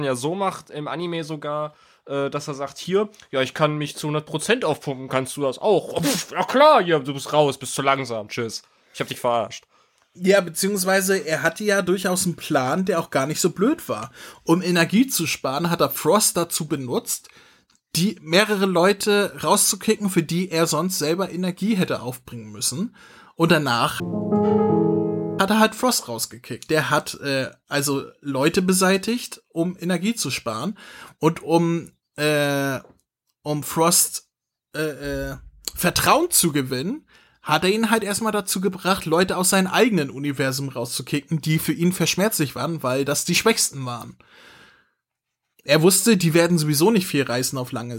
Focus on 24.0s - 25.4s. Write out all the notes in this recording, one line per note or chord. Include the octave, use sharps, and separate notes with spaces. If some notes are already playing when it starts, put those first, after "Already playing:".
Already playing: A2 F3 C4
G#3
G#2 G#4
A4
G#2
G#4
E3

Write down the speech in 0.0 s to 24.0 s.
ja so macht, im Anime sogar, äh, dass er sagt, hier, ja, ich kann mich zu 100% aufpumpen, kannst du das auch? Oh, pff, ja klar, ja, du bist raus, bist zu langsam, tschüss. Ich hab dich verarscht. Ja, beziehungsweise er hatte ja durchaus einen Plan, der auch gar nicht so blöd war. Um Energie zu sparen, hat er Frost dazu benutzt, die mehrere Leute rauszukicken, für die er sonst selber Energie hätte aufbringen müssen. Und danach